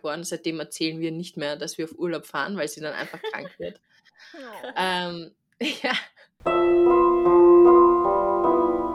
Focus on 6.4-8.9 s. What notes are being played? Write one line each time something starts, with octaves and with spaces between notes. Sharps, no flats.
F3 E5
B3 F4
F3
B3 F4
G3
B3 E4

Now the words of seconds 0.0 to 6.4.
worden. Seitdem erzählen wir nicht mehr, dass wir auf Urlaub fahren, weil sie dann einfach krank wird. Ähm, ja,